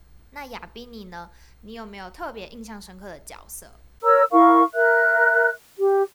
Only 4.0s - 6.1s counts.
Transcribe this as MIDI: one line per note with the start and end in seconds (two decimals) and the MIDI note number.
4.04 4.23 70
4.04 4.23 73
4.04 4.23 82
4.04 4.23 88
4.32 4.62 64
4.32 4.62 70
4.32 4.62 77
4.32 4.62 85
4.74 5.50 70
4.74 5.50 76
4.74 5.50 90
5.79 6.03 67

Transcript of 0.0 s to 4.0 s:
那亚宾尼呢？你有没有特别印象深刻的角色？